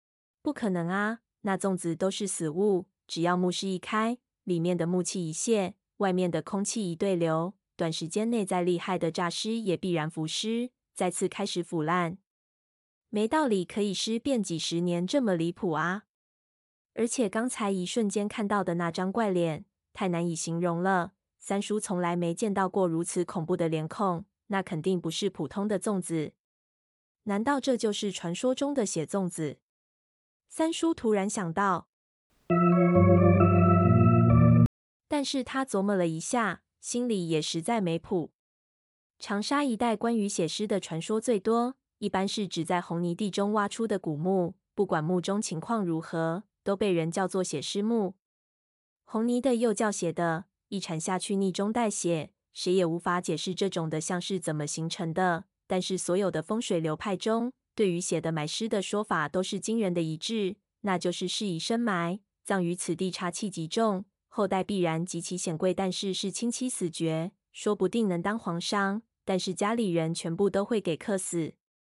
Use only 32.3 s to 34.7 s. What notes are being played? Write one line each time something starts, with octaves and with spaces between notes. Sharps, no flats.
F3 E5
C#5
G2 C#5
D5
F3 E5
A#2
E2 D5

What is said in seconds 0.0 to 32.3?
不可能啊！那粽子都是死物，只要墓室一开，里面的木气一泄，外面的空气一对流，短时间内再厉害的诈尸也必然浮尸，再次开始腐烂。没道理可以尸变几十年这么离谱啊！而且刚才一瞬间看到的那张怪脸，太难以形容了。”三叔从来没见到过如此恐怖的脸孔，那肯定不是普通的粽子。难道这就是传说中的血粽子？三叔突然想到，